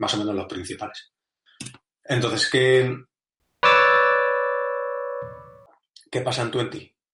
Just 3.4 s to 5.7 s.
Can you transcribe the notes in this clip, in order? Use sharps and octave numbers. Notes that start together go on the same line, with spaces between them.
B4 C#5 D5 D6 E6 A6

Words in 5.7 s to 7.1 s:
qué pasa en Twenty?